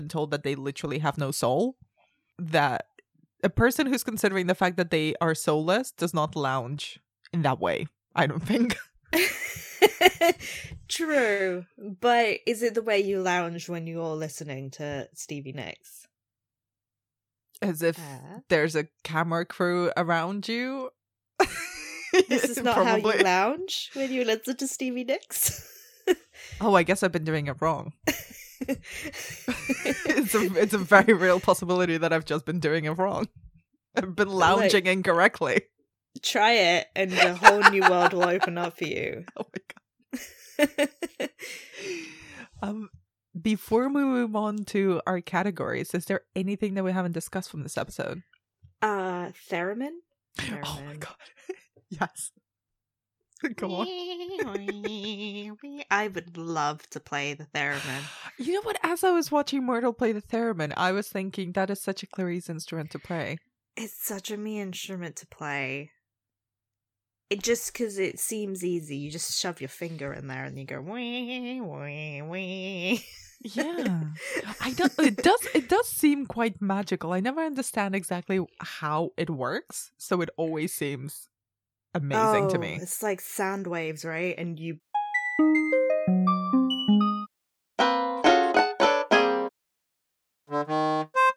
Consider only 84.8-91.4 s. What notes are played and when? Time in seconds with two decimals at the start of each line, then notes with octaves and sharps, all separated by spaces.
84.94 G#5
85.14 B6
85.39 D#4
85.55 C7
85.72 C5
85.90 D#5
86.07 F#3
86.27 D6
86.53 C4
86.70 F#7
86.88 G#3
87.01 D#6
87.79 A#3 C4 B4
88.24 C#4 F4 F#4 G#4 A4
88.54 G#4 F#5 A5
88.80 D4 A4 B4 C#5
89.11 G3 A#3 C4 G#4 G#5
90.50 D3
90.67 D#3
91.16 C5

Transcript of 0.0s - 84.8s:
been told that they literally have no soul that a person who's considering the fact that they are soulless does not lounge in that way i don't think True. But is it the way you lounge when you're listening to Stevie Nicks? As if Uh, there's a camera crew around you this is not how you lounge when you listen to Stevie Nicks. oh i guess i've been doing it wrong it's a it's a very real possibility that I've just been doing it wrong. I've been lounging incorrectly. Try it, and a whole new world will open up for you. Oh my god. Um before we move on to our categories, is there anything that we haven't discussed from this episode? uh, theremin. Oh my god. yes. Go on. I would love to play the theremin. You know what? As I was watching Myrtle play the theremin, I was thinking that is such a Clarisse instrument to play. It's such a me instrument to play. It just because it seems easy. You just shove your finger in there and you go wee wee wee. Yeah. I don't it does it does seem quite magical. I never understand exactly how it works, so it always seems amazing to Oh, me. It's like sound waves, right? And you